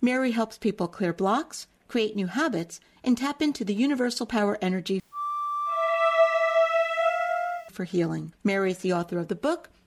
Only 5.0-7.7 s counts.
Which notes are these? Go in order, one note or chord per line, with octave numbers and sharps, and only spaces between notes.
D6
E5
F5